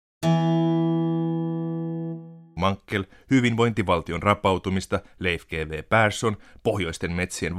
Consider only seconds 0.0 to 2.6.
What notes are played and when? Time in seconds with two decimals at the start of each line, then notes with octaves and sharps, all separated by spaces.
0.23 E3 B3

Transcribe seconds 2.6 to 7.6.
Mankel, hyvinvointivaltion rapautumista Leif G.V. Persson, pohjoisten metsien